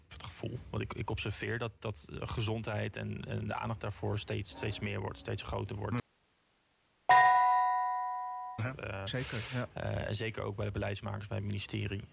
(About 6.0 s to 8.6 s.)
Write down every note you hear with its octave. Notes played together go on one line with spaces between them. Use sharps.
F#5 B5 A#6